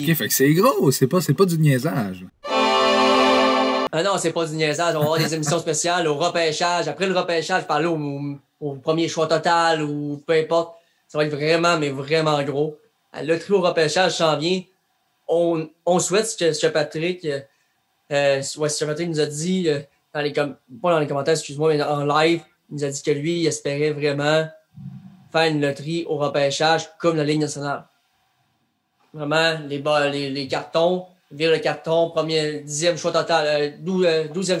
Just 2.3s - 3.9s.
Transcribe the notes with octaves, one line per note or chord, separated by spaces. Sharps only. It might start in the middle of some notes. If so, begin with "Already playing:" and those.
A3 C4 G4 D5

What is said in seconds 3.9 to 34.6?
Ah non, c'est pas du niaisage. On va avoir des émissions spéciales au repêchage. Après le repêchage, parler au, au, premier choix total ou peu importe. Ça va être vraiment, mais vraiment gros. Le trio au repêchage s'en vient. On, on souhaite que, que Patrick, euh, ouais, Patrick nous a dit, euh, dans les pas dans les commentaires, excuse-moi, mais en live, il nous a dit que lui, il espérait vraiment faire une loterie au repêchage comme la Ligue nationale. Vraiment, les, les, les cartons, vire le carton, premier, dixième choix total, euh, euh, douzième